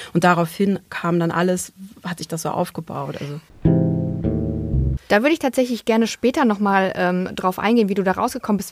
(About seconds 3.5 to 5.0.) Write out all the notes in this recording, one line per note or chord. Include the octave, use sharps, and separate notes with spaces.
G#2 C3 E3
D#2 A2
C2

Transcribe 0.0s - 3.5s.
Und daraufhin kam dann alles, hat sich das so aufgebaut. Also.